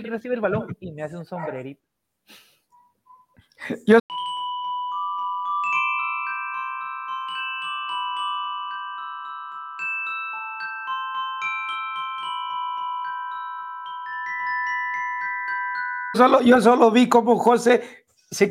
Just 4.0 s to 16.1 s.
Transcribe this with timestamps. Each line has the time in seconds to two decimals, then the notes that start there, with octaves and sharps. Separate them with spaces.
4.10 B5 F#7
4.18 G7
4.26 F#7
4.37 B5
4.64 B5
4.92 D6
5.18 B5
5.45 D6
5.64 E7
5.73 C6 D7
5.99 E6
6.27 G6
6.54 C6
6.81 E6
7.08 C6
7.28 F#7
7.35 G6 E7
7.62 D6 F#7
7.89 B5 F#7
8.16 D6 F#7
8.44 B5
8.71 G6
8.98 E6
9.25 E6
9.52 E6
9.79 G6 E7
10.07 E6
10.33 A5
10.60 G6
10.87 C6
11.15 C6
11.42 E6 D7
11.69 E6 G7
11.96 C6 G7
12.18 G7
12.23 B5 F#7
12.50 B5
12.77 B5
13.05 G6
13.32 E6
13.59 E6
13.86 B5 G7
14.06 A6
14.13 B5
14.26 B6
14.40 B5
14.47 A6
14.67 B5 B6
14.94 B5 C7
15.21 G6 B6
15.48 B5 G6
15.75 F#6